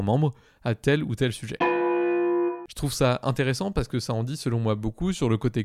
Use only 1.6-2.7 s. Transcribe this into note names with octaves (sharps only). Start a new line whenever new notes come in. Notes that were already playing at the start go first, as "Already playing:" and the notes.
F4 B4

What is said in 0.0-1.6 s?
membres à tel ou tel sujet.